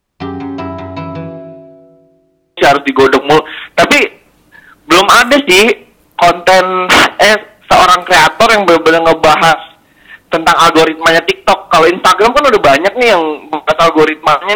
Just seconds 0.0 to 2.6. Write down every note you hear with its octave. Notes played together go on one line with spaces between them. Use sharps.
F#2 G4
F#2
F#2 E4
F#2
E3 E4
E3